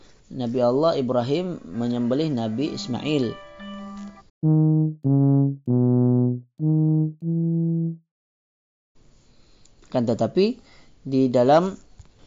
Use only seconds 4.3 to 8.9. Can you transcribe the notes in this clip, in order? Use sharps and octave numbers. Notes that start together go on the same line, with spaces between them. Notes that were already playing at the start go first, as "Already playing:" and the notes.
D#3
C#3
B2
D#3
E3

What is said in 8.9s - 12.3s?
kan tetapi di dalam